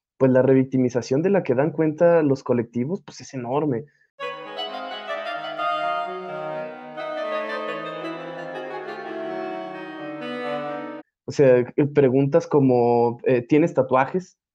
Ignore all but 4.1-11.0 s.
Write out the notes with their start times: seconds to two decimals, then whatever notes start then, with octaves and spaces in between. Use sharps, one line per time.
4.20 D#3 B4 C#5
4.44 G#3
4.55 E5 F#5
4.67 C4
4.72 D#5 F5
4.89 G#3 E5 F#5
5.07 D5 E5
5.13 D#4
5.24 D#5 F5
5.35 D#3
5.41 E5 F#5
5.58 D#3 D#5 F5
5.81 F#3
6.05 F#3
6.28 D#3
6.51 B3
6.74 D#3
6.97 D#4 E5 F#5
7.14 D5 E5
7.20 A3
7.32 C#5 D#5
7.43 D#4
7.49 C5 D5
7.66 E3 B4 C#5
7.83 A#4 C5
7.89 E3
8.00 E4 F#4
8.12 C4
8.18 F4
8.35 D#3 F4
8.52 F#4 G#4
8.58 D#3
8.70 F#4 G#4
8.82 A3
8.87 F4 G4
9.04 D#3 E4 F#4
9.27 F#3
9.50 D#3
9.73 D#4
9.96 D3
10.20 B3
10.43 D3
10.66 D#4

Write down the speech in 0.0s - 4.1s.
pues la revictimización de la que dan cuenta los colectivos, pues es enorme.